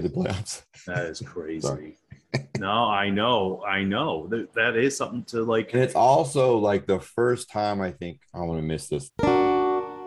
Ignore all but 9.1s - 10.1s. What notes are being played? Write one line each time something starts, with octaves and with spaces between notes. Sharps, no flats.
D4 F#4 A#4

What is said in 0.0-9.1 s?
the playoffs. That is crazy. no, I know. I know. That, that is something to like. And it's also like the first time I think I'm going to miss this.